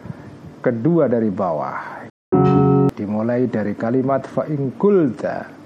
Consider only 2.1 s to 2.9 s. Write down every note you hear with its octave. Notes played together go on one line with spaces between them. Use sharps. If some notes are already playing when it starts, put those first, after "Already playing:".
C#3 F#3
C#3